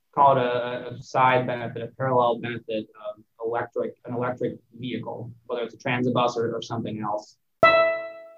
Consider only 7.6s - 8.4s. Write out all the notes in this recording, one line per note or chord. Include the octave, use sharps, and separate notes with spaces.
E5